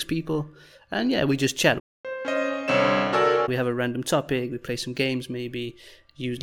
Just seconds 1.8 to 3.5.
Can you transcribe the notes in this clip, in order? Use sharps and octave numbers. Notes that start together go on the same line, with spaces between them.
C5
C#4 C5 D#5
C2 D3 C4 C#5 E7
F#4 A4 A#4 D5 G#5 E6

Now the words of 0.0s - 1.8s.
people. And yeah, we just chat.